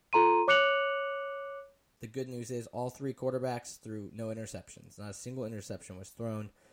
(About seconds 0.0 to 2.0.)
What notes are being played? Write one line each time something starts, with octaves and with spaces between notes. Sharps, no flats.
F4 A4 A#5 C6 D#7
C#5 D6 F#6 C#7 F7 F#7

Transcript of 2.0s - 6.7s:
the good news is all three quarterbacks threw no interceptions. Not a single interception was thrown,